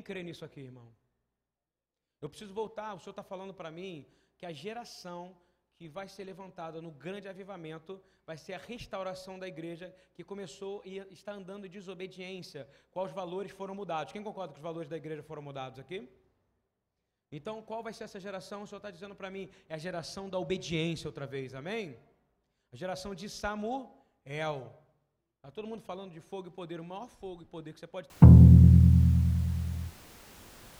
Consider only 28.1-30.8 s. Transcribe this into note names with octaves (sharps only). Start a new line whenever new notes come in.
E2 B2 F3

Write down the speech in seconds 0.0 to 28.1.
crê nisso aqui, irmão? Eu preciso voltar, o Senhor está falando para mim que a geração que vai ser levantada no grande avivamento vai ser a restauração da igreja que começou e está andando em desobediência, qual os valores foram mudados. Quem concorda que os valores da igreja foram mudados aqui? Então, qual vai ser essa geração? O Senhor está dizendo para mim, é a geração da obediência outra vez, amém? A geração de Samuel. Está todo mundo falando de fogo e poder. O maior fogo e poder que você pode